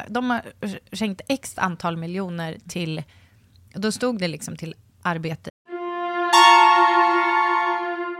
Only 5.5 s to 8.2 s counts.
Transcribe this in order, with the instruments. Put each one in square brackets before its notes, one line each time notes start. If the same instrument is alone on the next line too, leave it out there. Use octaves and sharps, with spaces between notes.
[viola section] F4
[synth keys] A5 A#5 C#6